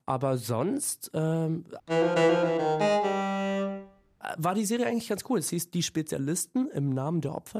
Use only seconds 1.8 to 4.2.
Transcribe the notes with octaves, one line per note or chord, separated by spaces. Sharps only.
E3
F3
E3
F3
E3
D#3
G#3
G3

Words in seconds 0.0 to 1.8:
Aber sonst ähm,